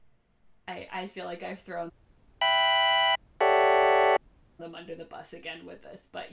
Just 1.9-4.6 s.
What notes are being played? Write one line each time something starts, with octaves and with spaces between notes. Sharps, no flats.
E5 G5 B5 F#6
G4 A4 C#5 D5 E5 F#5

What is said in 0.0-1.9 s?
I I feel like I've thrown